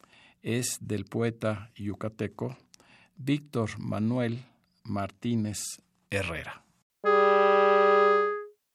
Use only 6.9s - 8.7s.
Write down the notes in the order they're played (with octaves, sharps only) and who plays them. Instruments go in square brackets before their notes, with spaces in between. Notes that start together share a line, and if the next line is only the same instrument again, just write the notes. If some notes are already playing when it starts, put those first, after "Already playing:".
[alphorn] G3 [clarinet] G#4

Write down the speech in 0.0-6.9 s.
es del poeta yucateco Víctor Manuel Martínez Herrera.